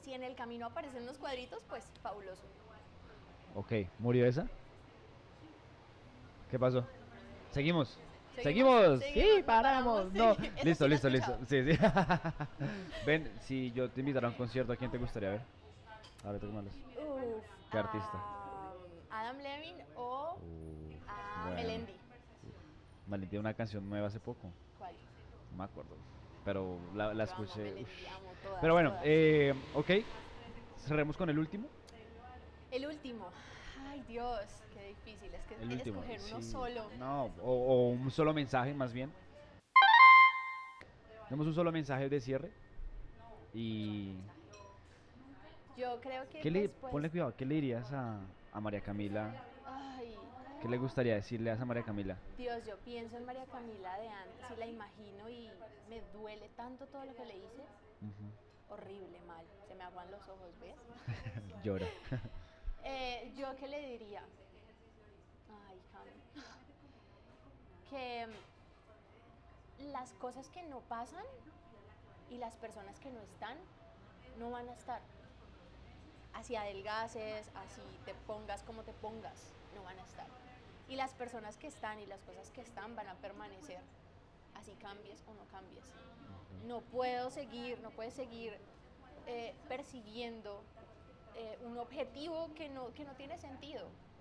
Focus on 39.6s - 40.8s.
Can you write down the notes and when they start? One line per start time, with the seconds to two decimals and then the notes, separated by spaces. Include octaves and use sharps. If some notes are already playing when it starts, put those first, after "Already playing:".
39.76 C6
39.82 G5
39.88 A5
39.93 A#5
39.99 C6